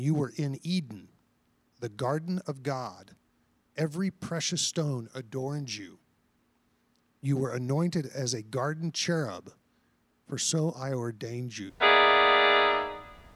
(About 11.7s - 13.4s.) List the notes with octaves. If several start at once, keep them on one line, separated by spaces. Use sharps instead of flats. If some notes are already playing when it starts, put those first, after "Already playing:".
A#3 B3 D#4 G#4 D5 E5